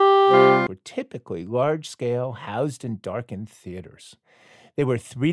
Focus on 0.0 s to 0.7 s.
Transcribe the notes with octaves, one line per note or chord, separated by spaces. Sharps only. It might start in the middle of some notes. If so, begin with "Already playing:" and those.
Already playing: G4
C3 G3 C4 F4